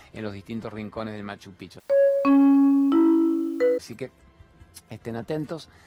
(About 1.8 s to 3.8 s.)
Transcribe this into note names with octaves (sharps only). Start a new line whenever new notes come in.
C#5
C#4
E4
B4